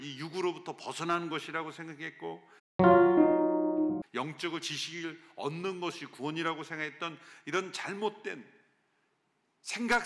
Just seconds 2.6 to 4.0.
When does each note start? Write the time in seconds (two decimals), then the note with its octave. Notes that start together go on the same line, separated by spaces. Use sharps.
2.79 F#3 F4
3.17 D#4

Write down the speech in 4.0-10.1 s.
영적을 지식을 얻는 것이 구원이라고 생각했던 이런 잘못된 생각